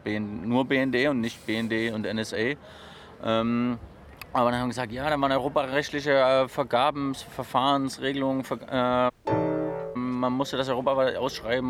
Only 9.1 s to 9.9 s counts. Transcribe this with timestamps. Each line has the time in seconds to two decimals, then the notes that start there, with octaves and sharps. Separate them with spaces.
9.27 C2 E3 D#4 G4 A4 C#5 A5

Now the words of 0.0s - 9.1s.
BN, nur BND und nicht BND und NSA. Ähm, aber dann haben wir gesagt, ja, da waren europarechtliche äh, Vergabensverfahrensregelungen, äh,